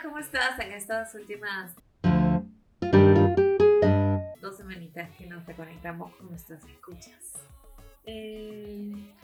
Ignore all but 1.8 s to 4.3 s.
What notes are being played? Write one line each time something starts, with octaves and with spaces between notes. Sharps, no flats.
D2 D3 F3
F4
G2 D#3 G3 D4 G4
F4
G4
G#4
G2 D#3 G3 D4 D#5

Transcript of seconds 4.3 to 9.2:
dos semanitas que nos reconectamos con nuestras escuchas? Eh,